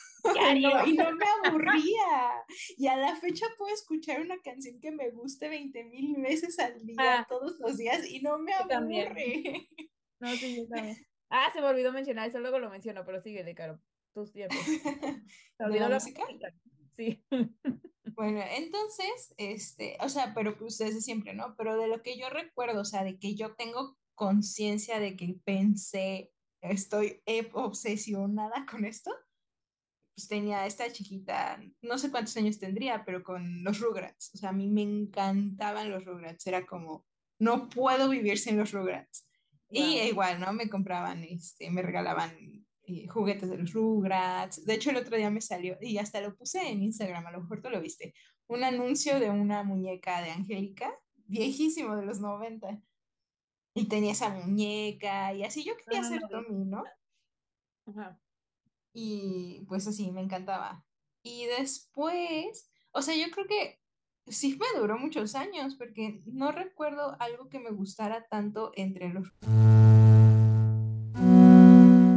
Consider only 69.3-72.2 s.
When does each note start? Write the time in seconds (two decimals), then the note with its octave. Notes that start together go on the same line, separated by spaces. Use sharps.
69.46 A2
71.18 F#3 B3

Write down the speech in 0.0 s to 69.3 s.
Diario. y no me aburría. Y a la fecha puedo escuchar una canción que me guste 20 mil veces al día, ah. todos los días, y no me aburre. No, sí, yo también. Ah, se me olvidó mencionar, eso luego lo menciono, pero sigue de Caro. Tus tiempos. ¿Se olvidó la, música? Sí. Bueno, entonces, este, o sea, pero pues desde siempre, ¿no? Pero de lo que yo recuerdo, o sea, de que yo tengo conciencia de que pensé, estoy obsesionada con esto, tenía esta chiquita, no sé cuántos años tendría, pero con los Rugrats, o sea, a mí me encantaban los Rugrats, era como, no puedo vivir sin los Rugrats. Y igual, ¿no? Me compraban, este, me regalaban juguetes de los Rugrats. De hecho, el otro día me salió, y hasta lo puse en Instagram, a lo mejor tú lo viste, un anuncio de una muñeca de Angélica, viejísimo de los 90. Y tenía esa muñeca y así yo quería ser Tommy, ¿no? Ajá. Y pues así, me encantaba. Y después, o sea, yo creo que sí me duró muchos años porque no recuerdo algo que me gustara tanto entre los